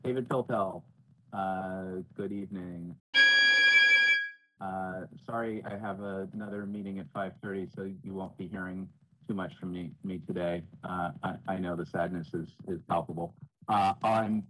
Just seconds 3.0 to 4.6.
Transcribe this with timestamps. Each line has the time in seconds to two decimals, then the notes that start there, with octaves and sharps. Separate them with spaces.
3.14 G#6 D7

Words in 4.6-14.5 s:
Uh, sorry, I have another meeting at 5:30, so you won't be hearing too much from me, me today. Uh, I, I know the sadness is, is palpable. Uh, on